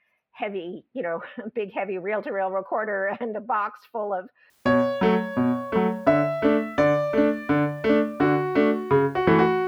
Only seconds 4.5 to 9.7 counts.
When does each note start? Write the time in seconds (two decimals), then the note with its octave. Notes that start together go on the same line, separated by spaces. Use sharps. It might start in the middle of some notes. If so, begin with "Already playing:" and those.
4.65 B2 C#5
5.01 F#3 A3
5.37 B2
5.72 F#3 A3
6.07 D3 E5
6.42 A3 D4
6.78 D3 D5
7.13 A3 D4
7.49 D3
7.84 A3
7.89 D4
8.20 D3 F#4
8.55 A3 D4
8.91 C#3
9.15 F#4
9.27 E3 A3
9.39 F#4